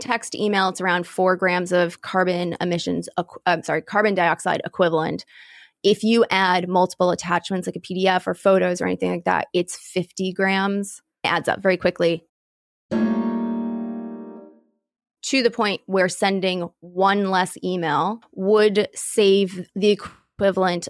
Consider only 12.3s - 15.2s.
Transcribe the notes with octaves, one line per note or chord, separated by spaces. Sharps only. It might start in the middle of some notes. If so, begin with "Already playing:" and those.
G3 A3 A#3 D#4 F4 C#5